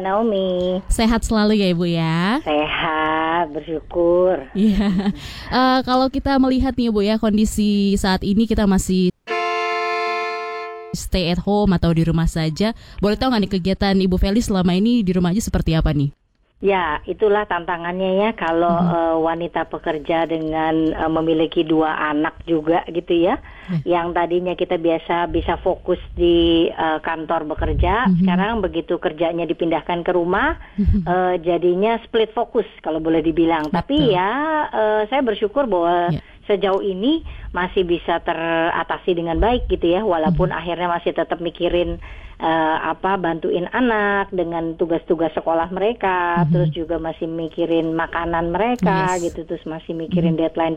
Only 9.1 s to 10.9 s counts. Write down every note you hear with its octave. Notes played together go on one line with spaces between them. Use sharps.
F4 A4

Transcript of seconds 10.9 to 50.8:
stay at home atau di rumah saja. Boleh tahu nggak nih kegiatan Ibu Felis selama ini di rumah aja seperti apa nih? Ya, itulah tantangannya ya kalau hmm. uh, wanita pekerja dengan uh, memiliki dua anak juga gitu ya. Hmm. Yang tadinya kita biasa bisa fokus di uh, kantor bekerja, hmm. sekarang begitu kerjanya dipindahkan ke rumah, hmm. uh, jadinya split fokus kalau boleh dibilang. Betul. Tapi ya uh, saya bersyukur bahwa yeah sejauh ini masih bisa teratasi dengan baik gitu ya walaupun hmm. akhirnya masih tetap mikirin uh, apa bantuin anak dengan tugas-tugas sekolah mereka hmm. terus juga masih mikirin makanan mereka yes. gitu terus masih mikirin hmm. deadline